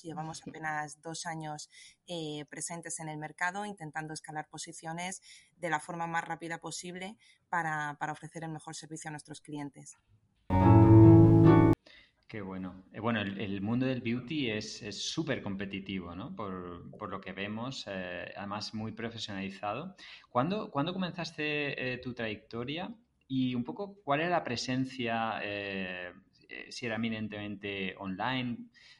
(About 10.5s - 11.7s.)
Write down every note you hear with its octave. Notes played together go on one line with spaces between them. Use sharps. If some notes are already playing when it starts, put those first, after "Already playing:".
Already playing: F#2
A2 C#4 E4
A2
E3
E3
E3 D4 F#4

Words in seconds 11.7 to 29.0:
Qué bueno. Eh, bueno, el, mundo del beauty es súper competitivo, ¿no? Por, lo que vemos, eh, además muy profesionalizado. ¿Cuándo, comenzaste eh, tu trayectoria y un poco cuál era la presencia, si era eminentemente online,